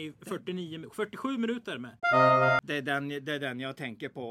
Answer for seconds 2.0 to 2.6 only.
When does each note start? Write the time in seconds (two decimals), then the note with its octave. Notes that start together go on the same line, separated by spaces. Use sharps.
2.04 F5
2.12 C3 D#5
2.32 C3
2.41 F5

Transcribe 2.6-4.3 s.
Det är den, det är den jag tänker på.